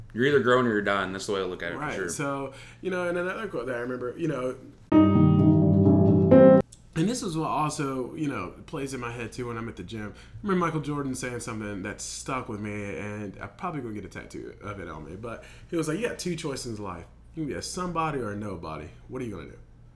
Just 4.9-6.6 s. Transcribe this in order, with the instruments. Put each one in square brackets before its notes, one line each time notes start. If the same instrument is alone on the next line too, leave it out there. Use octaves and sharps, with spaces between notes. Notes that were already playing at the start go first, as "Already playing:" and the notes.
[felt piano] G2 [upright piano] D#4
[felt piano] D#3
A1
G2
A1
A1
[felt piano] G3 [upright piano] C4